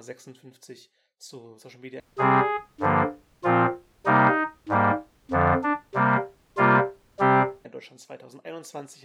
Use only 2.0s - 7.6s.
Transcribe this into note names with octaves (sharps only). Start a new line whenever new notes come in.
C3 G3 C4 G#4
G2 D3 F3 A#3
A#2 F3 C4 F4
C3 G3 A#3 D#4
G#2 G3 A#3
F2 D3 F3
D4
C3 G3 A#3
C3 G3 A#3 F4
C3 G3 C4 G4